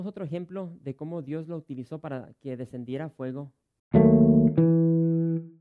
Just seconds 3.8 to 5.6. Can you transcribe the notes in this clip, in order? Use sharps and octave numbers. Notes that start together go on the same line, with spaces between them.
D#2 F#3 A3 A#3
E3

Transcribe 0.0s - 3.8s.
otro ejemplo de cómo Dios lo utilizó para que descendiera fuego